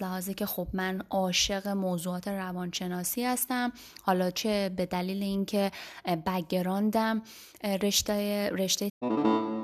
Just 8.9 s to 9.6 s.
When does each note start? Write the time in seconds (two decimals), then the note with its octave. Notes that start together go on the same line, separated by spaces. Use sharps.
9.02 B2
9.09 A2
9.17 D3
9.24 A2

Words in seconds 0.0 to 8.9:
لحاظه که خب من عاشق موضوعات روانشناسی هستم. حالا چه به دلیل اینکه بگراندم رشته رشته